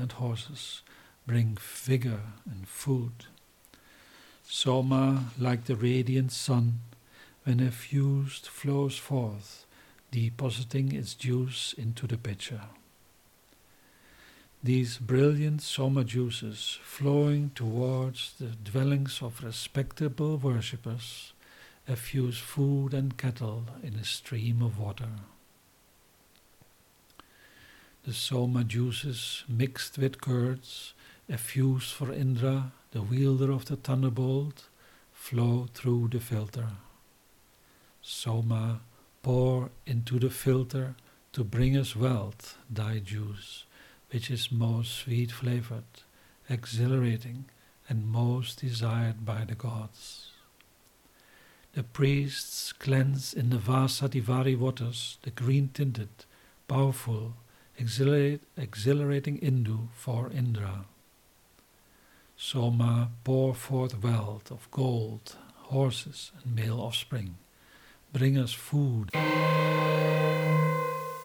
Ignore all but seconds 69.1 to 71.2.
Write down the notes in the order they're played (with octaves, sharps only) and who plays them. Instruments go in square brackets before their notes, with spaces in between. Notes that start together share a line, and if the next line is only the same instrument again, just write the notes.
[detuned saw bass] D#3 [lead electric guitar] B4 C5